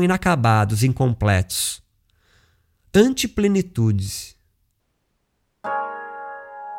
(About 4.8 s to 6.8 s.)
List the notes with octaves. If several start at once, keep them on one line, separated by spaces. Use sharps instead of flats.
G#3 A#4 C#5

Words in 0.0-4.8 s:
inacabados, incompletos, antiplenitudes